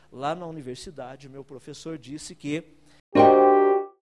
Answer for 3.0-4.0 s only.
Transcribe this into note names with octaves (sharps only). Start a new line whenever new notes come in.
D4 F#4 G4 A#4 C5 D#5 G5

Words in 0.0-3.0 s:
Lá na universidade, meu professor disse que.